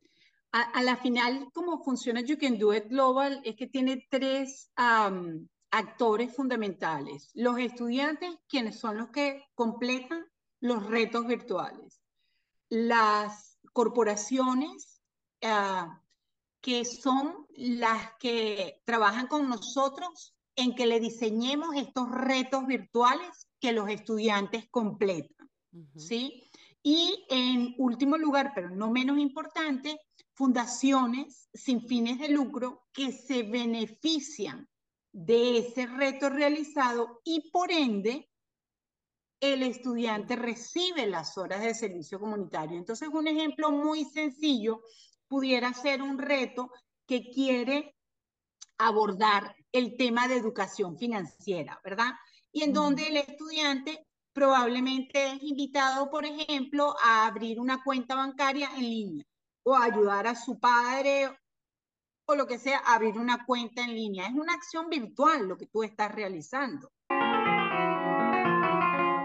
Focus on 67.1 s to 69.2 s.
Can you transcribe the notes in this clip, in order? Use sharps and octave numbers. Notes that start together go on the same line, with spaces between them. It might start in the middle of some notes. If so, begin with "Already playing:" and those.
Already playing: C#4 F4 G4
A#3 A#4
A4
F3 G#4
G4
F3 E4 F#4
C#4
A#3
F#4
F3 F4
E4 F#4
F3
F4
C#4
F4